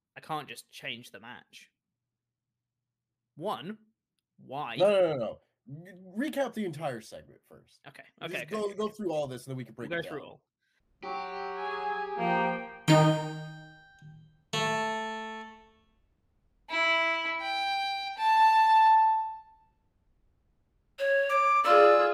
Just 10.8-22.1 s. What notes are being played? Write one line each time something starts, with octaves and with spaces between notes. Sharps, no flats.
F#3 G4
G#4 G#5
F3 A#3 G5
D#3 D#4 G5
A3
E4
G5
A5
C#5
D6
F4 G#4 D5 E6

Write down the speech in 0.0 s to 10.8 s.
I can't just change the match." One, why? No, no, no, no. Recap the entire segment first. Okay, okay, okay, go okay, go through all this, and then we can break We'll it go down. through all.